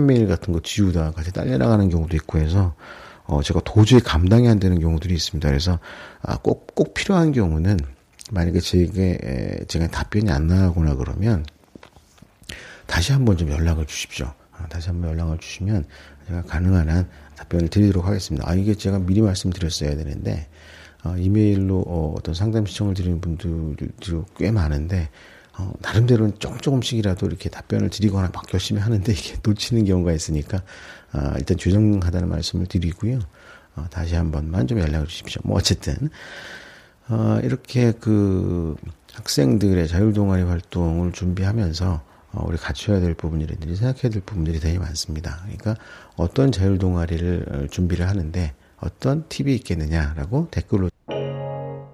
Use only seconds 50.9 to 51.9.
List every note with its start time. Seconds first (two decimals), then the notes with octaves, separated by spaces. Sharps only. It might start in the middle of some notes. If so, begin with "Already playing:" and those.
51.08 F#1 A#3 C#4 G#4 D#5 F7